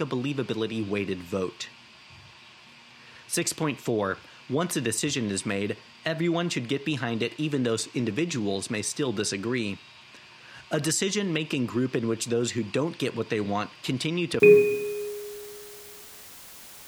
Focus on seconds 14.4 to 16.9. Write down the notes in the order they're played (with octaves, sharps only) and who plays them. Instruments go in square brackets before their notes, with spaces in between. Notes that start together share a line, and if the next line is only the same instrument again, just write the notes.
[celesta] G#4 D#7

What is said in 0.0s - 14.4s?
a believability weighted vote. 6.4 Once a decision is made, everyone should get behind it even though individuals may still disagree. A decision making group in which those who don't get what they want continue to